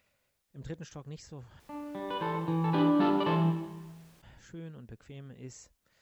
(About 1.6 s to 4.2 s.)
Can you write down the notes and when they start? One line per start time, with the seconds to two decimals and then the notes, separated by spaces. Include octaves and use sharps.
1.69 D4
1.95 G3
2.10 B4
2.21 E3 A4 C5
2.48 E3
2.64 A4
2.73 D4 G4 B4
3.00 G3 F4 A4
3.20 D5
3.26 E3 A4 C5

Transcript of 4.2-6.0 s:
schön und bequem ist,